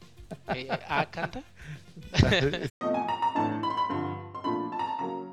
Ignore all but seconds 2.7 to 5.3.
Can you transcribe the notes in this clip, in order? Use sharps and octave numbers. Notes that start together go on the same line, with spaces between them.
E2 C3 F3 A3 D#5
G#5
A#5
A#5
A2 E3 A3 D4 A5
B5
C6
B5
G2 D3 F3 C6
C6
A#2 F3 A3 D4 B5
A5
A#5
A5
C#3 F#3 A#3 A#5